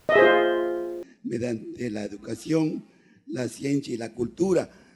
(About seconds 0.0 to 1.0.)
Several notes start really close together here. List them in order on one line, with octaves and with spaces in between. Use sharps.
D#5 E5 G#4 C5 F4